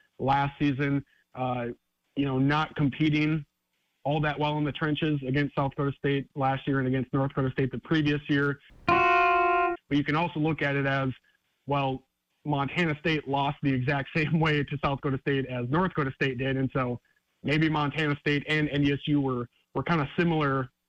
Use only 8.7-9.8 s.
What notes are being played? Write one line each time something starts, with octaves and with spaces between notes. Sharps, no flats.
F4 F#4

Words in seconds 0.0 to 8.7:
last season. Uh, you know, not competing all that well in the trenches against South Dakota State last year and against North Dakota State the previous year.